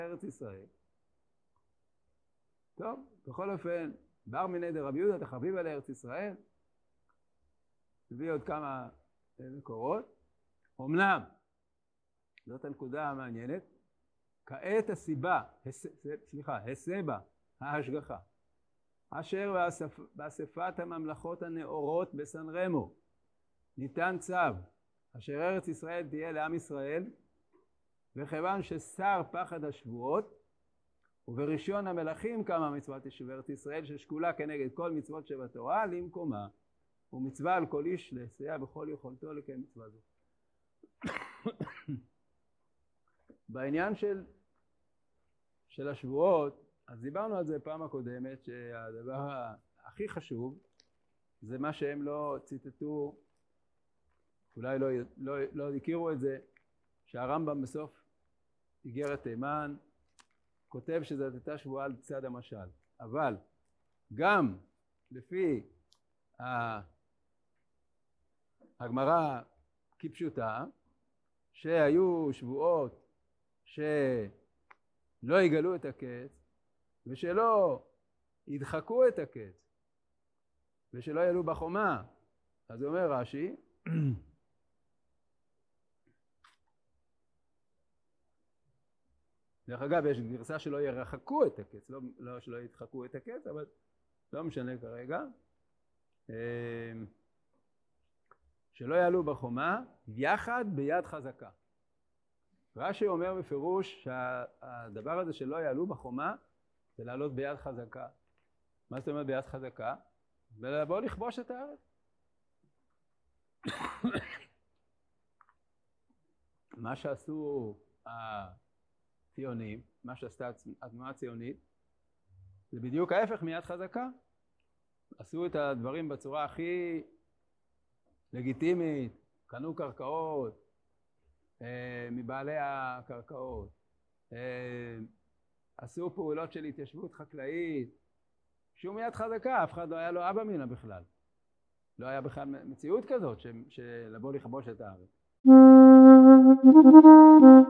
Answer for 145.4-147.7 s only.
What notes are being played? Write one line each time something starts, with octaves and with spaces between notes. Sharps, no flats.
C4
C4
D#4
C4
D#4
D#4
C4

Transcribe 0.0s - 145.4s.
ארץ ישראל. טוב, בכל אופן, בר מיני דרב יהודה, אתה חביב על ארץ ישראל, הביא עוד כמה מקורות. אמנם, זאת הנקודה המעניינת, כעת הסיבה, הס, סליחה, הסבה, ההשגחה, אשר באספ, באספת הממלכות הנאורות בסן רמו ניתן צו אשר ארץ ישראל תהיה לעם ישראל וכיוון ששר פחד השבועות ובראשון המלכים קמה מצוות יישוב ארץ ישראל ששקולה כנגד כל מצוות שבתורה למקומה ומצווה על כל איש לסייע בכל יכולתו לקיים מצווה זו. בעניין של, של השבועות אז דיברנו על זה פעם הקודמת שהדבר הכי חשוב זה מה שהם לא ציטטו אולי לא, לא, לא הכירו את זה שהרמב"ם בסוף איגרת תימן כותב שזאת הייתה שבועה על צד המשל. אבל גם לפי הגמרא כפשוטה שהיו שבועות שלא יגלו את הקץ ושלא ידחקו את הקץ ושלא יעלו בחומה. אז אומר רש"י דרך אגב יש גרסה שלא ירחקו את הקץ לא, לא שלא ידחקו את הקץ אבל לא משנה כרגע. אמ, שלא יעלו בחומה יחד ביד חזקה רש"י אומר בפירוש שהדבר הזה שלא יעלו בחומה זה לעלות ביד חזקה. מה זאת אומרת ביד חזקה? ולבוא לכבוש את הארץ. מה שעשו הציונים, מה שעשתה התנועה הציונית, זה בדיוק ההפך מיד חזקה. עשו את הדברים בצורה הכי לגיטימית, קנו קרקעות אה, מבעלי הקרקעות, אה, עשו פעולות של התיישבות חקלאית, שום יד חזקה, אף אחד לא היה לו אבא מינה בכלל. לא היה בכלל מציאות כזאת של לבוא לכבוש את הארץ.